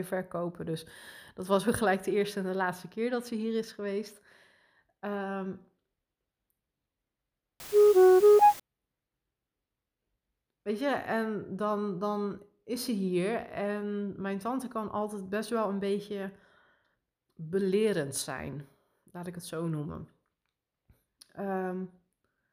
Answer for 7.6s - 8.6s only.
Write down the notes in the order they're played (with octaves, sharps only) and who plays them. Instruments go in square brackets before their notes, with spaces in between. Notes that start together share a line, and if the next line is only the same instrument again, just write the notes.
[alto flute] G#4
F#4
G#4
G#5